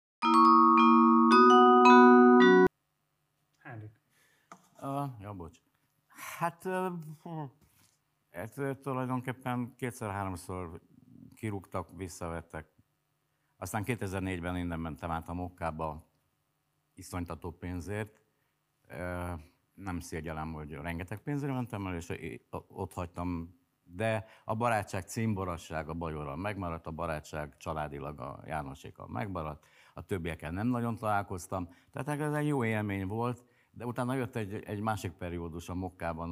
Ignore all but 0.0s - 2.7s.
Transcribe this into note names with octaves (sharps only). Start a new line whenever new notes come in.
A#3 E4 D#6
C#6
D#6
A#3 E4
B3 F#4 D#6
F#5
B3 F#4 B5
F#3 C#4 F#4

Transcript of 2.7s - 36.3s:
Henrik. Uh, ja, bocs. Hát, uh, hát uh, tulajdonképpen kétszer-háromszor kirúgtak, visszavettek. Aztán 2004-ben innen mentem át a Mokkába iszonytató pénzért. Nem szégyellem, hogy rengeteg pénzre mentem el, és ott hagytam. De a barátság címborasság a Bajorral megmaradt, a barátság családilag a Jánosékkal megmaradt, a többiekkel nem nagyon találkoztam. Tehát ez egy jó élmény volt, de utána jött egy, egy másik periódus a Mokkában